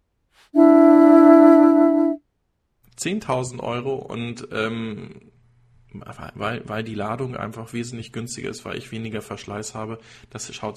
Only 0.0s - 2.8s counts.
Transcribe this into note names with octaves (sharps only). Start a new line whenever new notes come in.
D4 E4 E5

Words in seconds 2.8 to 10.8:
10.000 Euro und ähm, weil, weil die Ladung einfach wesentlich günstiger ist, weil ich weniger Verschleiß habe, das schaut